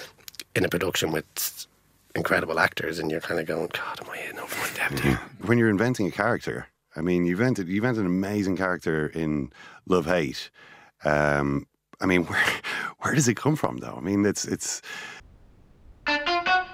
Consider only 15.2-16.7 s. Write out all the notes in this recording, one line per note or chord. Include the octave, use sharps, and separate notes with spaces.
D4
F4
F#4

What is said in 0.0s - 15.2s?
in a production with incredible actors and you're kind of going god am I in over my depth here? Mm-hmm. when you're inventing a character I mean you invented you invented an amazing character in Love Hate. Um, I mean where where does it come from though? I mean it's it's